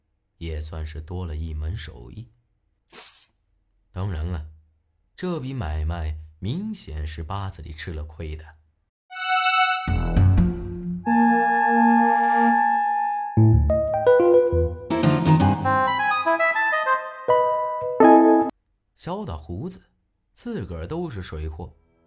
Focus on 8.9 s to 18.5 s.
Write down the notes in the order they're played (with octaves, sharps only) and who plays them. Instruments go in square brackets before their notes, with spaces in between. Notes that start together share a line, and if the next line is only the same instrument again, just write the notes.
[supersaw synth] F#5 E6
[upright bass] E1
F#2
F3
[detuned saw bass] A#3 [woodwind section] G#5 A5
[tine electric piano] A2
D2
D#5
G5
B4
F4
B4
E2
[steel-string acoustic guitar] A#3 E4 A4 C5
D3 F3 A3 D#4 F4
F2 D#3 G#4 A#5
G2 C3 F#5 G#5
[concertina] C4
B5
G#5
D#6
E4
E5
A5
D#5
C5
[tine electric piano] B4 D#5 B5
[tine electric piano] C4 E4 [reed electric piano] A4 D#5 G#5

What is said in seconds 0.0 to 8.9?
也算是多了一门手艺。当然了，这笔买卖明显是八子里吃了亏的。